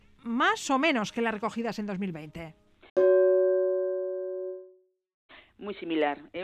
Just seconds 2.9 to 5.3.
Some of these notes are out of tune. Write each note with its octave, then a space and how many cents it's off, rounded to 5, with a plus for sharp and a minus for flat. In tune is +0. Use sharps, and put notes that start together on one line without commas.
F#4 +0 C#5 +30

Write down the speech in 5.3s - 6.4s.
Muy similar, ¿eh?